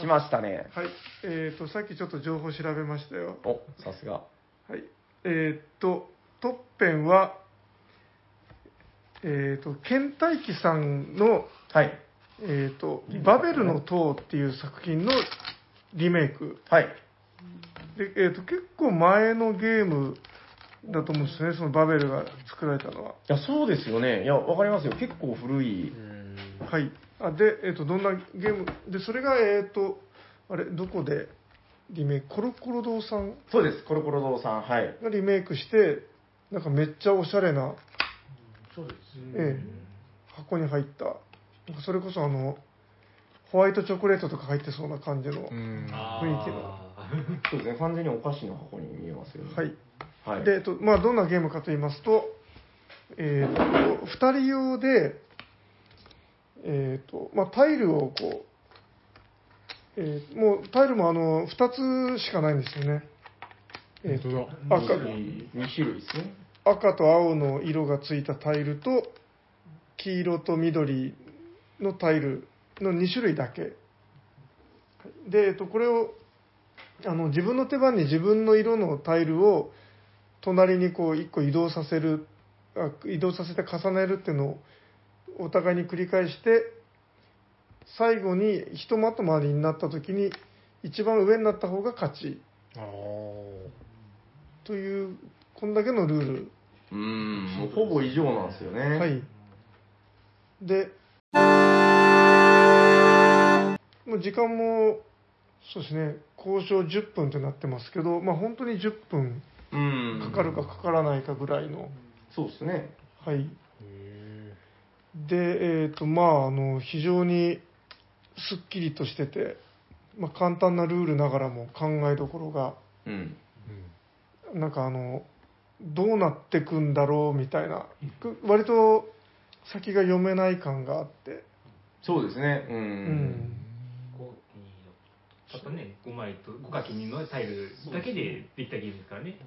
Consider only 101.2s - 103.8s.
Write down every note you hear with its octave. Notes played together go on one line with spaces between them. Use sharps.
D3 G3 D4 F4 A5